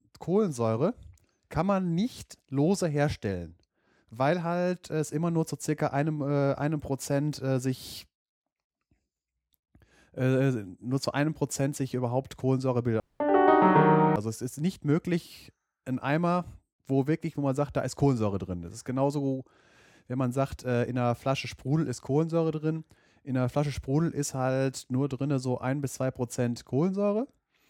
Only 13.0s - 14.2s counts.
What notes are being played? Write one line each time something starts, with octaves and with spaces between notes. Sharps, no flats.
D4
G4
F#4
D#4
F#3
D#3